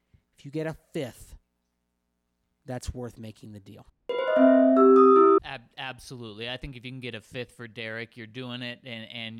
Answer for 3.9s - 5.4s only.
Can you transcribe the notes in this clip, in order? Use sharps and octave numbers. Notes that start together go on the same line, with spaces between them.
B4
C5
D#5
C4 E5
G4 E6
D#6
E4 E6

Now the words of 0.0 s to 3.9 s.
if you get a fifth, that's worth making the deal.